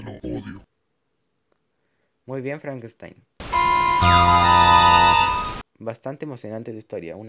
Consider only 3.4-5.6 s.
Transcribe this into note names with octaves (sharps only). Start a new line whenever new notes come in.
F4 B5
F2 F5 D#6
B4 A5 A#5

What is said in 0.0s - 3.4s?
lo odio. Muy bien, Frankenstein.